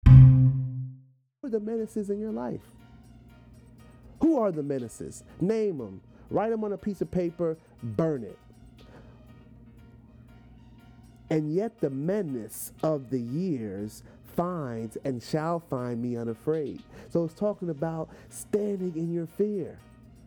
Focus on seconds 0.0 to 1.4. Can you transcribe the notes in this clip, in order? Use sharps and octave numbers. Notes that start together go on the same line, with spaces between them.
C3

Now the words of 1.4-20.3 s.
are the menaces in your life? Who are the menaces? Name them. Write them on a piece of paper, burn it. And yet the menace of the years finds and shall find me unafraid. So it's talking about standing in your fear.